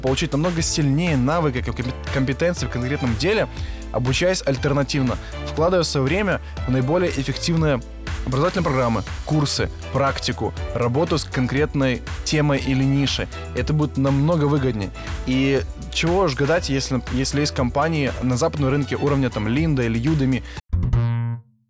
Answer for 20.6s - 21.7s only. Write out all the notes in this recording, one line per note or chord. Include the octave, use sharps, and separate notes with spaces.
F2
B2
A#2